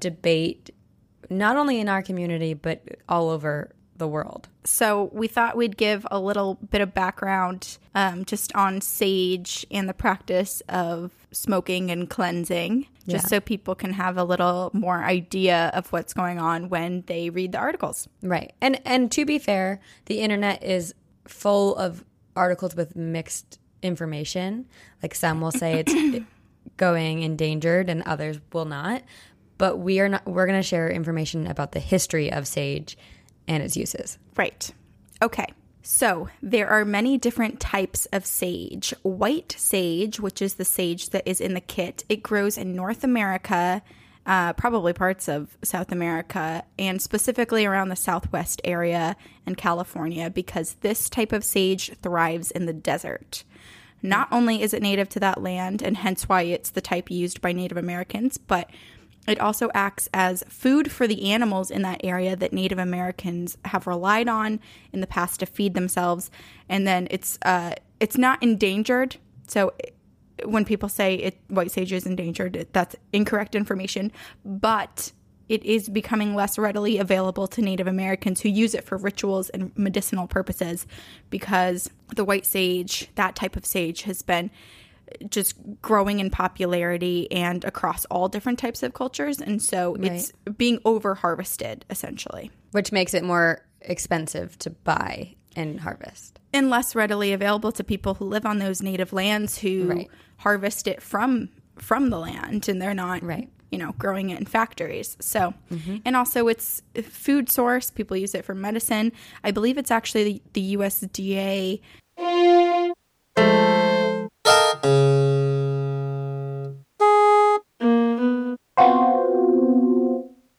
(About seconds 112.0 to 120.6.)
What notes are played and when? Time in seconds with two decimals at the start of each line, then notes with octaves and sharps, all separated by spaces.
112.22 F4
113.37 F3 G#3 A3 C5
114.45 A4 A#4 D#5 F5 G5 A5
114.84 C#3
117.00 G#4
117.81 A#3
118.20 B3
118.77 B3 C4 F4 F#4 C5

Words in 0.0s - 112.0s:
debate, not only in our community, but all over the world. So we thought we'd give a little bit of background um, just on sage and the practice of smoking and cleansing, just Yeah. so people can have a little more idea of what's going on when they read the articles. Right. And and to be fair, the internet is full of articles with mixed information. Like some will say it's going endangered and others will not. But we are not we're going to share information about the history of sage and its uses. Right. Okay. So there are many different types of sage. White sage, which is the sage that is in the kit, it grows in North America, uh, probably parts of South America, and specifically around the Southwest area and California, because this type of sage thrives in the desert. Not only is it native to that land, and hence why it's the type used by Native Americans, but it also acts as food for the animals in that area that Native Americans have relied on in the past to feed themselves. And then it's uh, it's not endangered. So when people say it, white sage is endangered, that's incorrect information. But it is becoming less readily available to Native Americans who use it for rituals and medicinal purposes because the white sage, that type of sage, has been just growing in popularity and across all different types of cultures. And so it's being over harvested essentially Which makes it more expensive to buy and harvest. and less readily available to people who live on those native lands who Right. harvest it from from the land and they're not Right. You know growing it in factories. So and also it's food source. People use it for medicine. I believe it's actually the, the usda